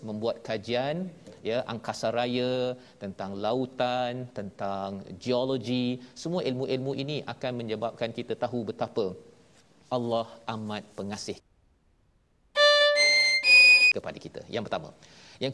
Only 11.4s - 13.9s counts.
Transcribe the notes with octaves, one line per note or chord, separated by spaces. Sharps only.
D5
C7
D#7